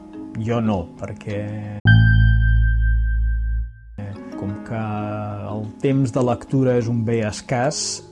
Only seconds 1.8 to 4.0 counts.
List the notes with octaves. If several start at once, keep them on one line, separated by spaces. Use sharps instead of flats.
A1 G6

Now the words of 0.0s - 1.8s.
Jo no, perquè